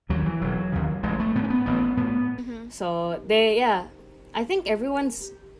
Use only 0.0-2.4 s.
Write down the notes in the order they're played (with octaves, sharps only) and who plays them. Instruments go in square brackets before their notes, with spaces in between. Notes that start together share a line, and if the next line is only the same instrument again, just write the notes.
[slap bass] D#2 C#3 F#3
E3
E1 F#3
D#2 C#3
A1 G#3
A3
A2 B3
C#4
B3
A1 B3
A2 B3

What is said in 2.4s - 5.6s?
So they yeah I think everyone's